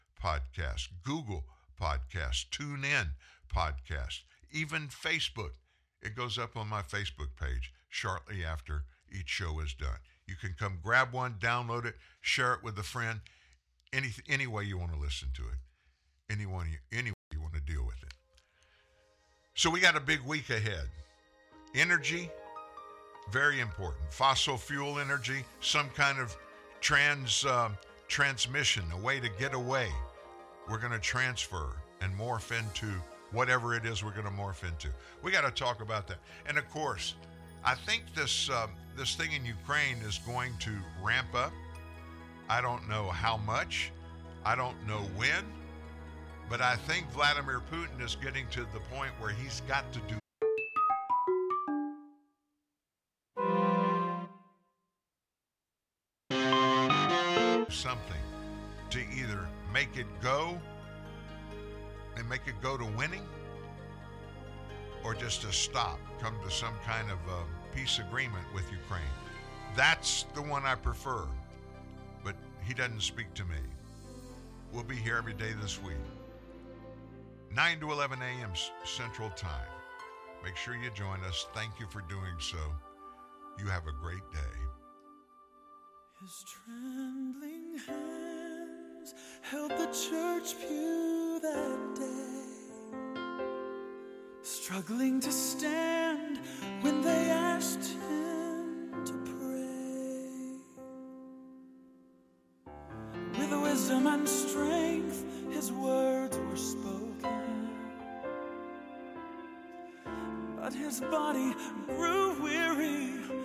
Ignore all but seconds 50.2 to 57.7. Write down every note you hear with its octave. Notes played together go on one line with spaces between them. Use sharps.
A4
E7
D#6
G5
B5
F#4
D6
D4
F3 G3 F4 B4 C5
C4 G4
C6
D3 G3 F#5 D#6
F4 C5
A#3 A4